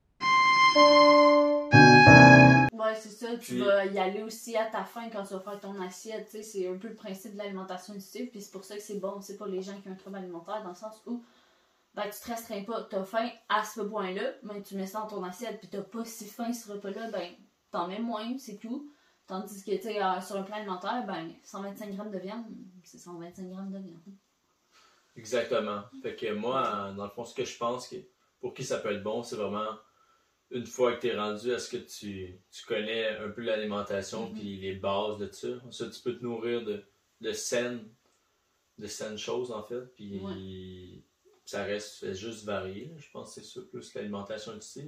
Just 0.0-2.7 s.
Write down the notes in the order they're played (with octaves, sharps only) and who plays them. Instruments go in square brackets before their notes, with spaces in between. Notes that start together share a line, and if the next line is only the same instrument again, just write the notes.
[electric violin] C6
[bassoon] D4
[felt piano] B2 D3 G6 [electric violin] G#5
[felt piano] D#2 C3 E3 [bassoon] D4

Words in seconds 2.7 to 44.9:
Ouais, c'est ça. Tu vas y aller aussi à ta faim quand tu vas faire ton assiette. tu sais, C'est un peu le principe de l'alimentation intuitive. Puis c'est pour ça que c'est bon aussi pour les gens qui ont un trouble alimentaire, dans le sens où ben, tu te restreins pas. T'as faim à ce point-là, mais tu mets ça dans ton assiette. Puis t'as pas si faim ce repas-là, ben t'en mets moins, c'est tout. Tandis que tu sais, euh, sur un plan alimentaire, ben 125 grammes de viande, c'est 125 grammes de viande. Exactement. Fait que moi, dans le fond, ce que je pense que pour qui ça peut être bon, c'est vraiment une fois que tu es rendu à ce que tu, tu connais un peu l'alimentation Mhm. puis les bases de ça. Ensuite, tu peux te nourrir de, de saines, de saines choses en fait. Puis ça reste juste varier. là. Je pense que c'est ça plus l'alimentation intuitive.